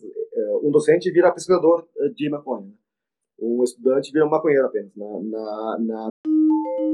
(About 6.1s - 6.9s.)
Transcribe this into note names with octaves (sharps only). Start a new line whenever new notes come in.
D#4
A5
C5
D#4